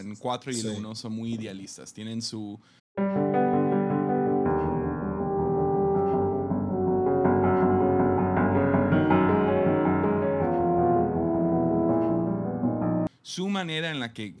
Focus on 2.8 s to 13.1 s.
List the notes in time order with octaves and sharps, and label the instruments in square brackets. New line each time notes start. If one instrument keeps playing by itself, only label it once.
[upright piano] G3 [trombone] G4
[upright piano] D3
B3
D3
G3
D3
B3
D3
D#2
E1
D3
G3
[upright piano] D#2 [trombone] G4
[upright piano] E1
D3
G3
F#2
G1
C#3
G1
[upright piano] F#2 [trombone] F#4
[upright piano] G1
C#3
G1
F#2
G1
C#3
G1
F#2
G1
C#3
G1
[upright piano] D#3 [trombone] F#4
[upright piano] F#2
G#3
C#4
D#3
F#2
G#3
C#4
[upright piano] E2 [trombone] F4
[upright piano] F1
B2
G#3
[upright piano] E2 [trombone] E4
[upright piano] F1
B2
G#3
A#2
A#1
G3
B3
[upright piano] A#2 [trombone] D#4
[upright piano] A#1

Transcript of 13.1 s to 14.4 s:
su manera en la, que,